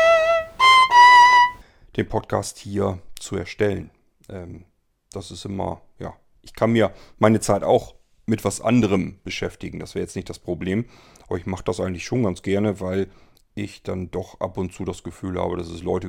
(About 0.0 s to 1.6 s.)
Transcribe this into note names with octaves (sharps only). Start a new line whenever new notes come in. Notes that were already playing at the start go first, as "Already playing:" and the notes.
Already playing: E5
C6
B5